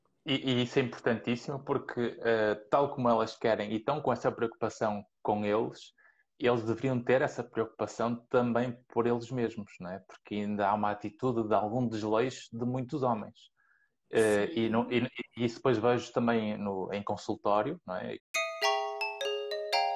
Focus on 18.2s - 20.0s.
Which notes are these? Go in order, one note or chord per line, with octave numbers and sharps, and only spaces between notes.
E5 D#6 C7 C#7 D#7
G#4 E5 G5 A#5 C#6
A5
G#4 C#5
D#5
C#5 F5 G5 A#5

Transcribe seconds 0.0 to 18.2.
e, e, isso é importantíssimo porque, uh, tal como elas querem e estão com essa preocupação com eles, eles deveriam ter essa preocupação também por eles mesmos, não é? Porque ainda há uma atitude de algum desleixo de muitos homens. Uh, e, no, e, e, isso depois vejo também no, em consultório, é?